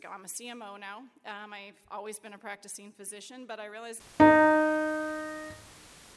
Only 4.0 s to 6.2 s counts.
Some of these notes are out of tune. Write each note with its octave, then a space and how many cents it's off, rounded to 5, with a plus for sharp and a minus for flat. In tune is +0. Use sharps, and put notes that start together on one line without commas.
D#4 -15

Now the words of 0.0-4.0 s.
ago. I'm a CMO now. Um, I've always been a practicing physician, but I realized